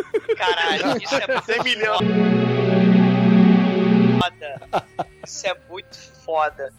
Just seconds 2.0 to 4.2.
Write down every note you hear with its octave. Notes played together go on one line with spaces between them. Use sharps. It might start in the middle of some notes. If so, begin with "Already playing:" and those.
Already playing: B2 F#3 A3 F#4 G#4
G4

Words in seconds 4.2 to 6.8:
foda. Isso é muito foda.